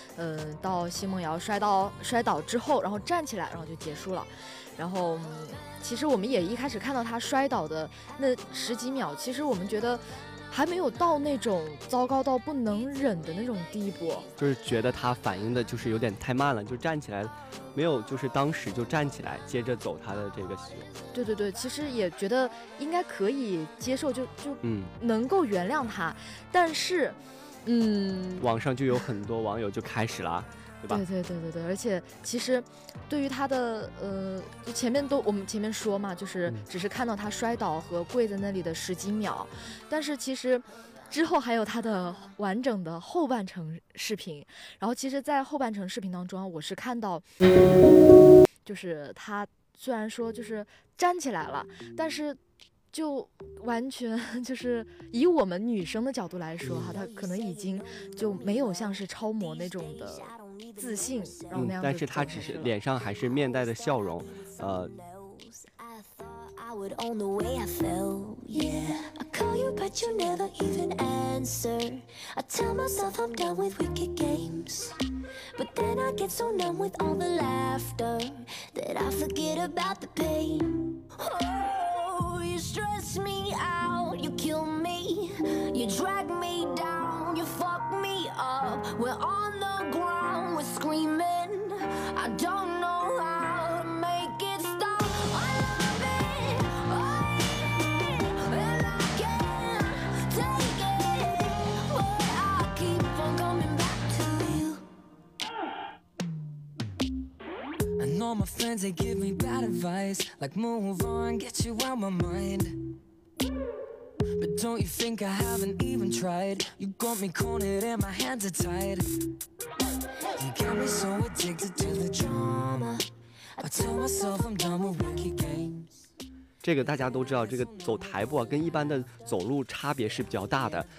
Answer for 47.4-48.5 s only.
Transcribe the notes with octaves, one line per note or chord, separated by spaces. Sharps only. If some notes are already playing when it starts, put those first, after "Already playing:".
Already playing: F#3
F#4
D#4
F#4